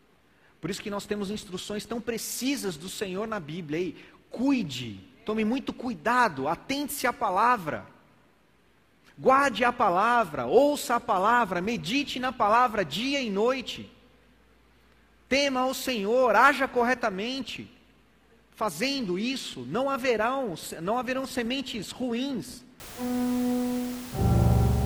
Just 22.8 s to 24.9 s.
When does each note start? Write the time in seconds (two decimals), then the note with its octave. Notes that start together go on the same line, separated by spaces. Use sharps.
22.97 B3
24.14 F1 C#2 A#2 G3